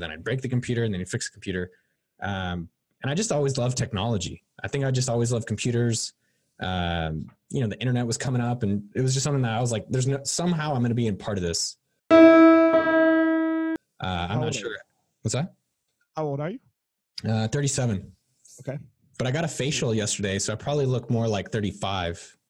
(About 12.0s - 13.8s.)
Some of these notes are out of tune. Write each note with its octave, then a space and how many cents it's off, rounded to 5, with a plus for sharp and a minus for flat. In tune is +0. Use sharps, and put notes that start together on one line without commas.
E4 -15
E4 -40